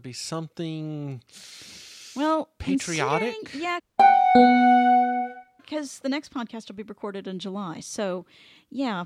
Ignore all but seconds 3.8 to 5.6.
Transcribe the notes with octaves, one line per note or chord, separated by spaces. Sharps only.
F#5 G5
B3